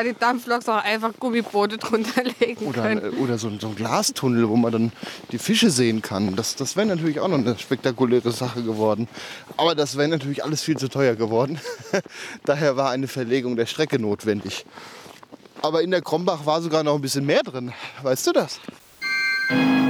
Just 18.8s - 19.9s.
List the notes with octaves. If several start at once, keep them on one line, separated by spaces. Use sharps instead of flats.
D6 G6 C7
C3 D#3 E3 G#3 G#5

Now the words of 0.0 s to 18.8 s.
die Dampfloks auch einfach Gummiboote drunter legen oder, können. oder so, ein- so ein Glastunnel, wo man dann die Fische sehen kann. Das, das wäre natürlich auch noch eine spektakuläre Sache geworden. Aber das wäre natürlich alles viel zu teuer geworden. Daher war eine Verlegung der Strecke notwendig. Aber in der Krombach war sogar noch ein bisschen mehr drin. Weißt du das?